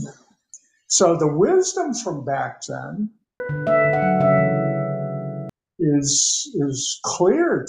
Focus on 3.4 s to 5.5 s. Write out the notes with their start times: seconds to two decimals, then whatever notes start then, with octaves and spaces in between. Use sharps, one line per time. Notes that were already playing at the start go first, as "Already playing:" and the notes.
Already playing: B4
3.49 D3
3.67 A3 E5
3.84 D3
3.93 F#5
4.02 F#3
4.20 C#3 E5
4.38 E3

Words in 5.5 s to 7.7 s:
is is clear